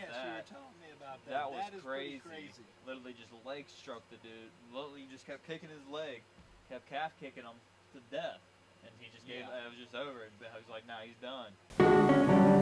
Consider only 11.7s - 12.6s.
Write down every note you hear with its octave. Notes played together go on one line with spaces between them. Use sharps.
D3 G#3 F#4
C#4
D3 F#3 G3